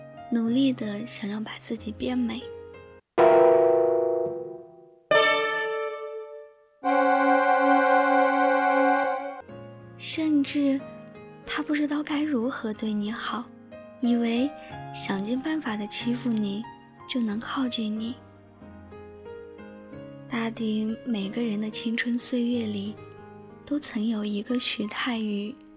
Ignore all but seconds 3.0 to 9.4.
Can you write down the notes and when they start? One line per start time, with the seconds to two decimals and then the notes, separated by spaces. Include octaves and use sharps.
3.18 F4 F#4 A#4 B4 E5 G5
5.11 A4 D5
6.84 C#4 C5 F#5 G5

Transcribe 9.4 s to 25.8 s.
甚至。他不知道该如何对你好，以为想尽办法的欺负你就能靠近你。大抵每个人的青春岁月里，都曾有一个徐太宇